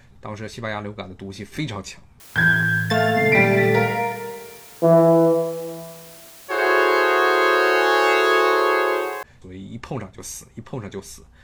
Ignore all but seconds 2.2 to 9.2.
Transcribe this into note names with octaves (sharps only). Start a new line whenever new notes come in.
A2 E3 G6 G#6
A3 F5 A6
C#3 G#3 A#3 C7
A#2 D#3 G3 G#3 B6 D7
A#4 F5
E3
E4 F#4 G#4 A4 C5 C#5